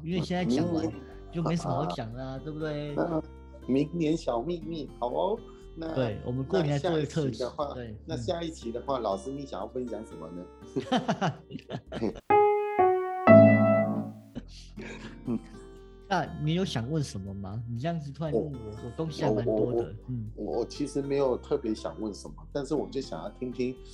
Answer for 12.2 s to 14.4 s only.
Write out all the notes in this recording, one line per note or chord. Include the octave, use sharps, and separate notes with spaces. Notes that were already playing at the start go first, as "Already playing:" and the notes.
G#4
F#4
A1 A2 G#3 C#4 E5